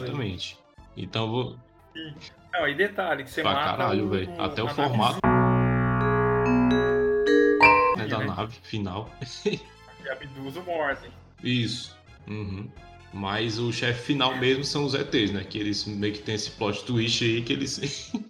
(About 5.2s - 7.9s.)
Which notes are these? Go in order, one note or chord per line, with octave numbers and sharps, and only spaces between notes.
B1
G#4
B3
G#4
D4 G#4 A#4
B4 A#5 C6 D7 E7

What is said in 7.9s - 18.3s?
né, da nave final. E abduz o Morten. Isso. Uhum. Mas o chefe final mesmo são os ETs, né? Que eles meio que tem esse plot twist aí que eles